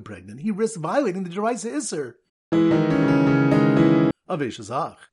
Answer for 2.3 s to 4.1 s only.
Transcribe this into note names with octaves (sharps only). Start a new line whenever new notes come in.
E3 G#3 E4
D#3 D#4
E3
C#4
C#3
C#4
C#3 C#4
D#3 G#3 D#4
E3 E4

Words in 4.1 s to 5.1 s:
of Eshazach.